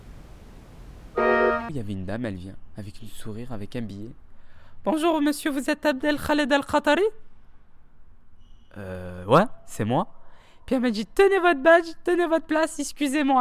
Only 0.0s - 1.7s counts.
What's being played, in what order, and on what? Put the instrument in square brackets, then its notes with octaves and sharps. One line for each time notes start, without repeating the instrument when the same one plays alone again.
[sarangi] A#3 [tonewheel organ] F#4 G#4 B4 [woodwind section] A#4 D#5